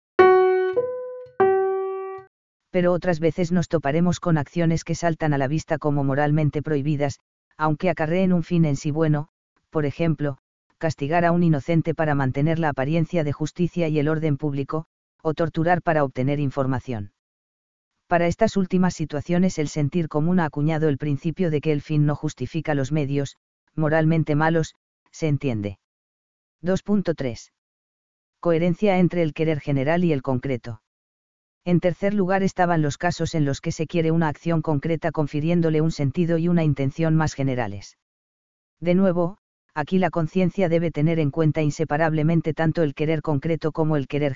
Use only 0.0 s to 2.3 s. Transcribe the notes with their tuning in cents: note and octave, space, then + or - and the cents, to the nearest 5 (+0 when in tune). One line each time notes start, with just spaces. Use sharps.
F#4 +10
B4 +30
G4 -40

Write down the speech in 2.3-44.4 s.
Pero otras veces nos toparemos con acciones que saltan a la vista como moralmente prohibidas, aunque acarreen un fin en sí bueno, por ejemplo, castigar a un inocente para mantener la apariencia de justicia y el orden público, o torturar para obtener información. Para estas últimas situaciones el sentir común ha acuñado el principio de que el fin no justifica los medios, moralmente malos, se entiende. 2.3. Coherencia entre el querer general y el concreto. En tercer lugar estaban los casos en los que se quiere una acción concreta confiriéndole un sentido y una intención más generales. De nuevo, aquí la conciencia debe tener en cuenta inseparablemente tanto el querer concreto como el querer